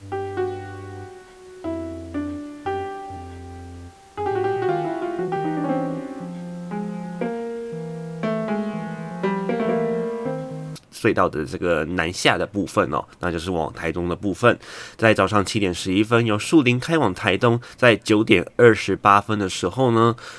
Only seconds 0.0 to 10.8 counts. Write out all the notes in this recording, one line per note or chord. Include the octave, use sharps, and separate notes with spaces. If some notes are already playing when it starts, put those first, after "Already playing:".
Already playing: G2
G4
F#4
F2 E4
D4
F#2 G4
F#2
F2
F#2 G#4
G4
A2
G#2 F#4
A2 G4
A#2
F#4
D#3 F4
E4
F4
F3 F#4
E3
D#3 G4
E3 D#4
D4
C#4
C4
F3
G#3
A#3
E3
A3
G#3
E3
E3
E3
F3
G3
A#3
A3
F3 A#3
E3
F3
D#3 C4
D#3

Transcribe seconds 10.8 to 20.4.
隧道的这个南下的部分哦，那就是往台东的部分。在早上七点十一分，由树林开往台东，在九点二十八分的时候呢。